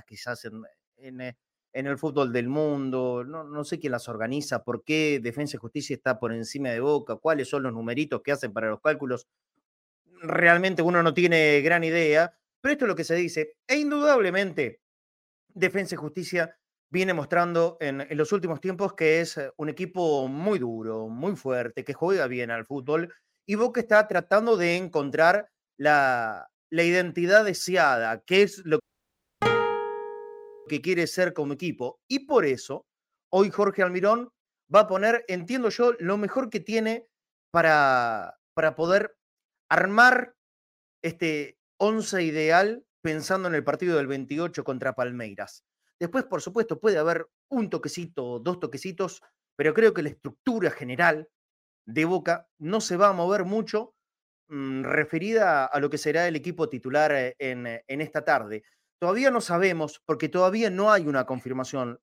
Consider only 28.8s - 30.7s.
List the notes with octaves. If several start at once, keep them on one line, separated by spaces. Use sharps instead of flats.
G#4 A#4